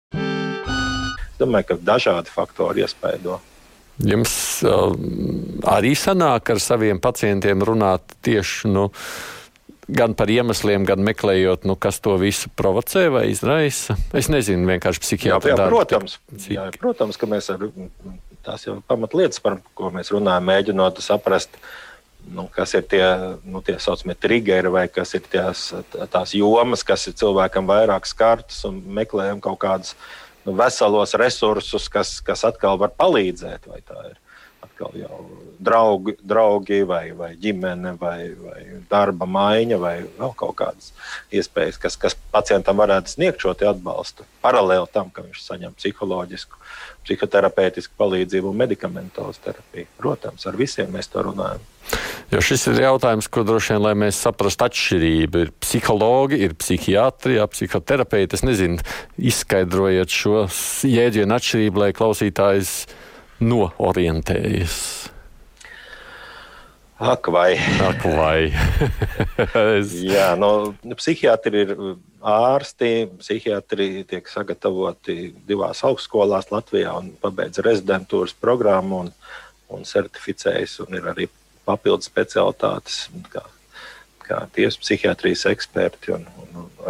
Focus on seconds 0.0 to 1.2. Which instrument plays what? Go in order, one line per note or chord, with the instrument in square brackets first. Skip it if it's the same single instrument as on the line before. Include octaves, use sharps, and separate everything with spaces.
[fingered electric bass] D#3 G3 C4 [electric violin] G4 A4
[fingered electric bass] D1 G1 C4 [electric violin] D#6 F#6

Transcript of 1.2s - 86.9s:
Es domāju, ka dažādi faktori iespējo. Jums uh, arī sanāk ar saviem pacientiem runāt tieši nu, gan par iemesliem, gan meklējot, nu, kas to visu provocē vai izraisa. Es nezinu, vienkārši jā, protams, cik... jā, protams, ka mēs ar tās jau pamatlietas, par ko mēs runājam, mēģinot saprast. Nu, kas ir tie nu, tā saucamie triggeri, vai kas ir tās, tās jomas, kas ir cilvēkam vairāk skartas, un meklējam kaut kādus nu, veselos resursus, kas, kas atkal var palīdzēt. Vai tā ir atkal jau draugi, draugi vai, vai ģimene, vai, vai darba maiņa, vai vēl kaut kādas iespējas, kas, kas pacientam varētu sniegt šo atbalstu. Paralēli tam, ka viņš saņem psiholoģisku, psihoterapeitisku palīdzību un medikamentozu terapiju. Protams, ar visiem mēs to runājam. Jo šis ir jautājums, ko droši vien, lai mēs saprastu atšķirību, ir psihologi, ir psihiatri, psihoterapeiti. Es nezinu, izskaidrojiet šo jēdzienu atšķirību, lai klausītājs noorientējas. Ak, vai. Ak, vai. es... Jā, no, psihiatri ir ārsti. Psihiatri tiek sagatavoti divās augstskolās Latvijā un pabeidz rezidentūras programmu un, un certificējas. Un ir arī papildus specialitātes, kā, kā tiesas psihiatrijas eksperti. Un, un, un